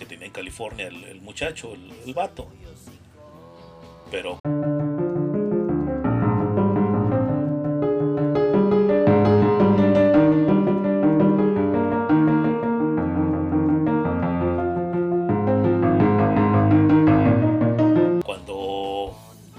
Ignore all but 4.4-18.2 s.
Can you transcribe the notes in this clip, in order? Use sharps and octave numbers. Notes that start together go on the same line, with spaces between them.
D3
D3
D3
F3
D3
G#3
F3
D2
C4
A#1
G#2
G#2
G3
G#2
A#1
C4
D3
D3
D3
G#4
D3
D3
G#4
G3
G#4
D4
G#2
G#4
G#2
G3
D4
D4
D#3
D4
G3
G3
D4
D#3
G3
G#4
G2
A#3
A#3
D#3
A#3
A#3
A#3
D#3
F2
D#3
F2
D#3
D#3
A#3
F2
F2
F3
F4
F3
F3
F4
G#2
C4
F3
G#1
G#2
G#1
G#2
G#1
D#3
D#3
G#1
A#2
D#4
A#2
D#4
F3